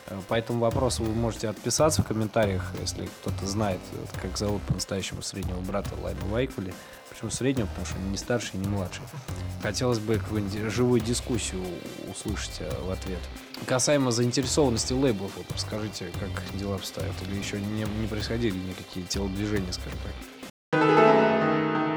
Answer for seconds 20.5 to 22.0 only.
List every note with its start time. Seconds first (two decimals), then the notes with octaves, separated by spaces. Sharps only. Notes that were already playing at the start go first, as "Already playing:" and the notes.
20.73 D#3 B4
20.81 A4
20.89 G#4
20.97 A3 A4
21.07 F#2
21.41 D#3
21.75 D#3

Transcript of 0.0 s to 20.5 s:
Э, По этому вопросу вы можете отписаться в комментариях, если кто-то знает, вот, как зовут по-настоящему среднего брата Лайма Вайкуля. Почему среднего? Потому что он не старший не младший. Хотелось бы какую-нибудь живую дискуссию услышать э, в ответ. Касаемо заинтересованности лейблов, вот расскажите, как дела обстоят, или еще не, не происходили никакие телодвижения, скажем так.